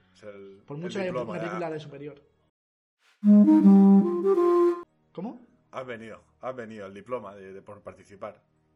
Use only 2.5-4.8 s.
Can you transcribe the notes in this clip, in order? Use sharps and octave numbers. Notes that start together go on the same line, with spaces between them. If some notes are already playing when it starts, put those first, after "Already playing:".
G#3
D#4
G3
F4
G4
F4